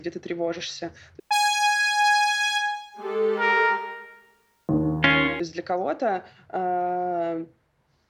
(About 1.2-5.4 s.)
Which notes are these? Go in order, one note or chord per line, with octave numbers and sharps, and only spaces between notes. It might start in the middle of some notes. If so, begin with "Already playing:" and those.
G#5
G#3 G4 A4
A#4
D#2 D4
C#4 F4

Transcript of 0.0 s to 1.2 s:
где ты тревожишься. То